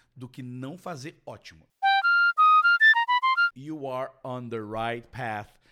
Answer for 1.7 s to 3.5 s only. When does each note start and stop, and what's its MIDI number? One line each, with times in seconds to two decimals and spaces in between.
1.83 2.02 79
2.03 2.30 89
2.38 2.62 87
2.63 2.76 89
2.80 2.94 93
2.95 3.03 82
3.08 3.18 83
3.23 3.36 84
3.37 3.45 89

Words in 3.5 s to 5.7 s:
You are on the right path